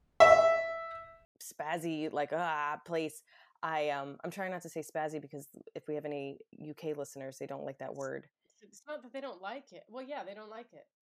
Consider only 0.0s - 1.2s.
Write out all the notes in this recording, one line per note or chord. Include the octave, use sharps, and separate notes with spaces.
E5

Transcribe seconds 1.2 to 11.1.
spazzy like ah place, I um I'm trying not to say spazzy because if we have any UK listeners, they don't like that word. It's not that they don't like it. Well, yeah, they don't like it.